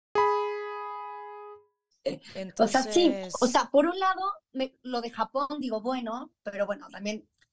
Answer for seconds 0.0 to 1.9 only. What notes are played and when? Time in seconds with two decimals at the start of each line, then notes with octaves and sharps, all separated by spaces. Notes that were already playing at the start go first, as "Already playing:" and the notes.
0.15 G#4 B5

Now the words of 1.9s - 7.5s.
O sea, sí, o sea, por un lado, lo de Japón, digo, bueno, pero bueno, también